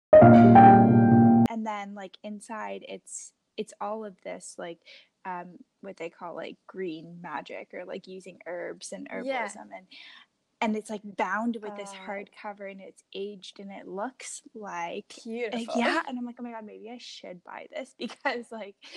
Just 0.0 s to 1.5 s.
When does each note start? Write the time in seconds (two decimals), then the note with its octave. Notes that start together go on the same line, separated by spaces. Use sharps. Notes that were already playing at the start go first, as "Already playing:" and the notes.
0.13 D#5
0.22 A#2 F5
0.43 G3
0.55 G5
0.66 G3
0.88 A#2
1.11 A#2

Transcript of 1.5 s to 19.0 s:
and then like inside it's it's all of this like um what they call like green magic or like using herbs and Yeah. herbalism and and it's like bound with this Oh. hardcover and it's aged and it looks like beautiful yeah, and I'm like, oh my god, maybe I should buy this because like